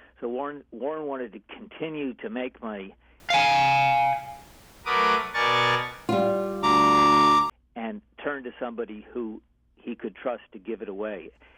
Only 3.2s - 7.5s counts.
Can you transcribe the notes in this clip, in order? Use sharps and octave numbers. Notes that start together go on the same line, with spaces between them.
F5 G#5
F#3 A3 A#4 B4 D6 D#6
B2 A#4 D5 G#5 C#6 A6
G3 F4
D2 A#5 D6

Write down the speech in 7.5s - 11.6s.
and turn to somebody who he could trust to give it away.